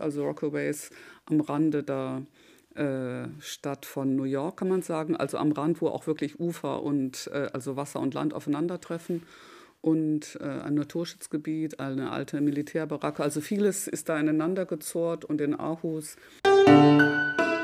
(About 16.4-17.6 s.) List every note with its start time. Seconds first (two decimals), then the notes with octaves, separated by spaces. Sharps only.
16.45 G4
16.67 D3
16.99 F#6
17.39 E4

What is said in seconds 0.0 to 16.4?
Also Rockaways am Rande der Stadt von New York, kann man sagen. Also am Rand, wo auch wirklich Ufer und äh, also Wasser und Land aufeinandertreffen und äh, ein Naturschutzgebiet, eine alte Militärbaracke. Also vieles ist da ineinander gezorrt und in Aarhus